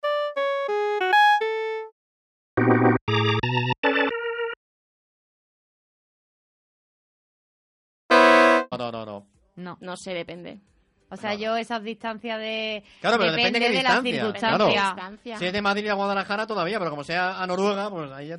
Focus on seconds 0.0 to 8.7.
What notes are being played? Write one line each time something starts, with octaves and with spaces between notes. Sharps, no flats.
D5
C#5
G#4
F#4
G#5
A4
A#2 B3 C4 D#4 F#4 G4
A2 G#4 A#5 D6
B2 A5 A#5
C#4 A4 B4 D5 A5
A#4
B3 E4 C5 C#5